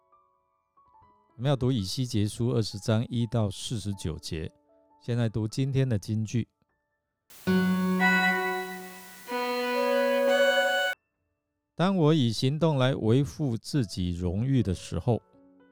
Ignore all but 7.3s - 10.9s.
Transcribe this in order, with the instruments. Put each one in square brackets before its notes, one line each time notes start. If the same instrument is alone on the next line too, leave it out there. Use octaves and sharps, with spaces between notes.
[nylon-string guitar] F#3
[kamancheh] F#4 B5
[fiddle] B3
[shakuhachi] C#5
[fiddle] F#5